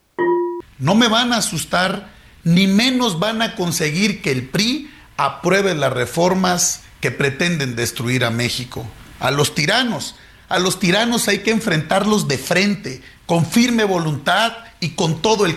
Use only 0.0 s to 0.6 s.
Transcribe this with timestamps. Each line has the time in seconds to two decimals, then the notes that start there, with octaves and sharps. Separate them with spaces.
0.19 F4